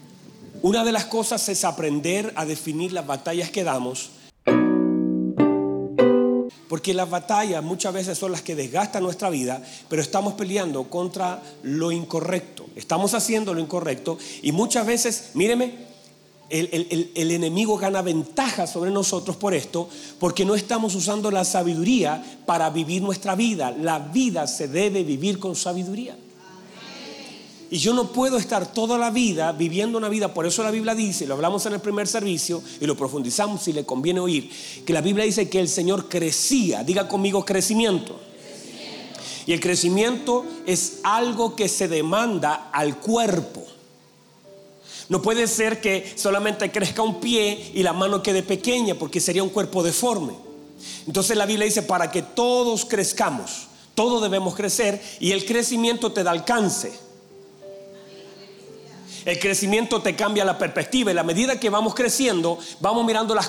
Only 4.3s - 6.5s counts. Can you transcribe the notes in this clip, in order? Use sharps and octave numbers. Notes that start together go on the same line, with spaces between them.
F#3 B3 D#4 F#4 C#5 D5
C2 D4 G4
B3 G4 B4 C5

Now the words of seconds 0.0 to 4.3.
una de las cosas es aprender a definir las batallas que damos,